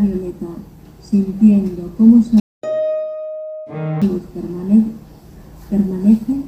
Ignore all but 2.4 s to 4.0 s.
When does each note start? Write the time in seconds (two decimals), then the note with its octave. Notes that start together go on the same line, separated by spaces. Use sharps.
2.63 D#5
3.68 D3 D#3